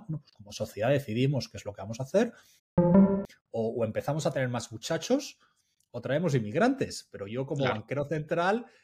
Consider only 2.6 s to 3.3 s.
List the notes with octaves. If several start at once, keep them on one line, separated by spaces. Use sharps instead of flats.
F3
G3